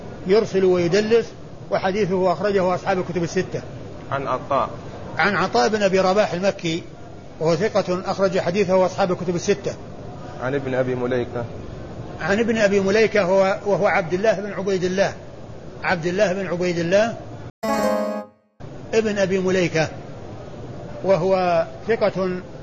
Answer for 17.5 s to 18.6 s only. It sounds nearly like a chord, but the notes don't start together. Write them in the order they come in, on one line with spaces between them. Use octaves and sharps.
A3 C#4 D#4 G#3 C5